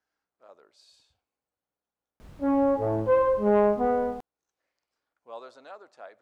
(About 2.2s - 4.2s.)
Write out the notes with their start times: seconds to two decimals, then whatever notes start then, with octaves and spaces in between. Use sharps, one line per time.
2.42 C#4
2.77 A2
3.07 C5
3.39 G#3
3.78 B3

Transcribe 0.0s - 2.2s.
others.